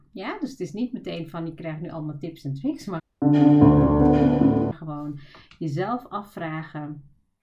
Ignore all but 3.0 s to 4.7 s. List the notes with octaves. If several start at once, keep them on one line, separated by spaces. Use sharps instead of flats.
D3
D3
D2
D3
B3
B3
A2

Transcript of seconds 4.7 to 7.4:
gewoon jezelf afvragen